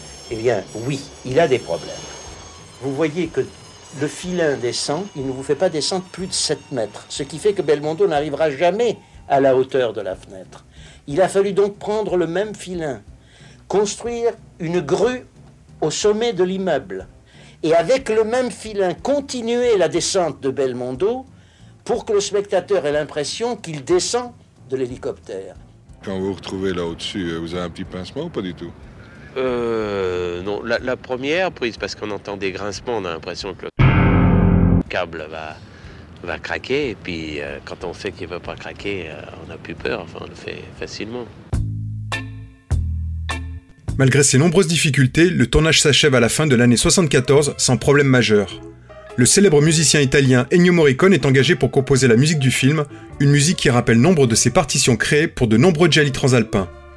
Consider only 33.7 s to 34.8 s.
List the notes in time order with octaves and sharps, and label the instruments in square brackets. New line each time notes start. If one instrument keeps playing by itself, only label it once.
[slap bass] F1 G2 C3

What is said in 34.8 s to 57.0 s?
câble va, va craquer. Et puis, euh, quand on sait qu'il ne va pas craquer, euh, on n'a plus peur. Enfin, on le fait facilement. Malgré ces nombreuses difficultés, le tournage s'achève à la fin de l'année 74 sans problème majeur. Le célèbre musicien italien Ennio Morricone est engagé pour composer la musique du film, une musique qui rappelle nombre de ses partitions créées pour de nombreux gialli transalpins.